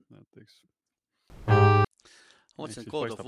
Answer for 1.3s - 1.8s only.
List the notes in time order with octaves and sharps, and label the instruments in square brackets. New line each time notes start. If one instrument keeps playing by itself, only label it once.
[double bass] G#2 [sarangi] G4